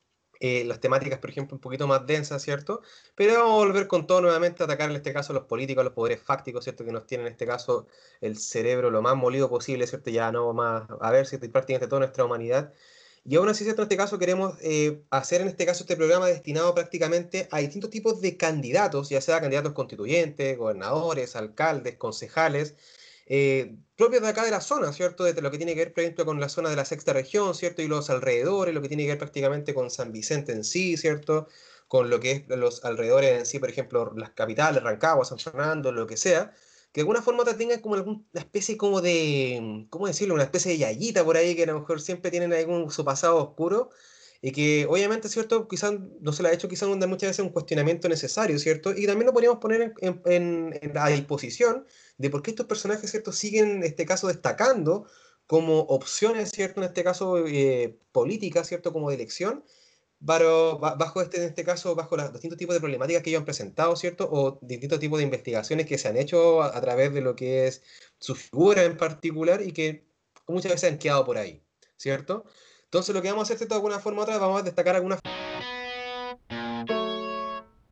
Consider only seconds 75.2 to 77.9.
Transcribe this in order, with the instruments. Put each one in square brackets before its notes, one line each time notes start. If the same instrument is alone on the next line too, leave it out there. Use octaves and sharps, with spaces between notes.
[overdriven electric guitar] F#3 D#4
B3
A#2
[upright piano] F#3 A3 [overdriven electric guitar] C#5